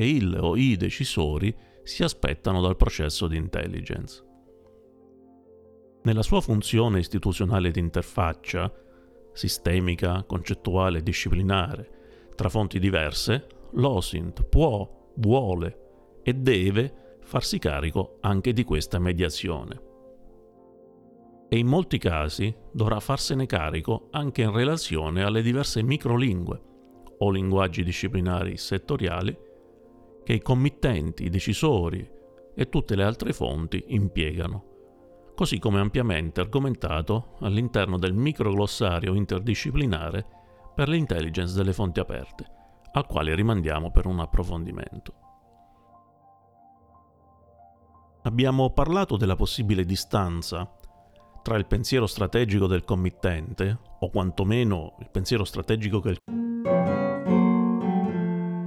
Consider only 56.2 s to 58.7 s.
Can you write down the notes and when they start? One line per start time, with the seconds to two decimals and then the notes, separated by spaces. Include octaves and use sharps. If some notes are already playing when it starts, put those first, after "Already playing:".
56.28 A#3
56.65 C3 F3 B4 C#5
56.83 C#3 G3 B3 C#4
57.26 F#3 A#3 A4 C5
57.81 F#3 G3 A3
58.04 F3 A3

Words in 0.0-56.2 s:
il o i decisori si aspettano dal processo di intelligence. Nella sua funzione istituzionale di interfaccia, sistemica, concettuale e disciplinare, tra fonti diverse, l'OSINT può, vuole e deve farsi carico anche di questa mediazione e in molti casi dovrà farsene carico anche in relazione alle diverse microlingue o linguaggi disciplinari settoriali che i committenti, i decisori e tutte le altre fonti impiegano, così come ampiamente argomentato all'interno del microglossario interdisciplinare per l'intelligence delle fonti aperte, al quale rimandiamo per un approfondimento. Abbiamo parlato della possibile distanza tra il pensiero strategico del committente, o quantomeno il pensiero strategico che il